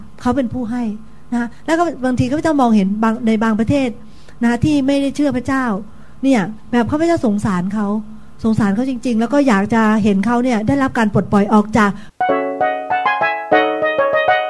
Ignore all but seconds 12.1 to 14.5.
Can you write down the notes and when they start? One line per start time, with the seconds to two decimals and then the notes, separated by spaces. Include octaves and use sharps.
12.21 F#5
12.29 C#4 F#4 A4 C#5 E5
12.61 D#5 F#5
12.90 F#5 A5
13.06 G#5 C6
13.21 E5 G#5
13.52 D#4 A4 C#5 D#5 F#5
13.82 D#5
13.99 C#5
14.13 D#5
14.28 D#5 F#5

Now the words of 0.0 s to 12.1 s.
เขาเป็นผู้ให้นะแล้วก็บางทีเขาจะมองเห็นบางในบางประเทศนะที่ไม่ได้เชื่อพระเจ้าเนี่ยแบบเขาไม่จะสงสารเขาสงสารเขาจริง ๆ แล้วก็อยากจะเห็นเขาเนี่ยได้รับการปลดปล่อยออกจาก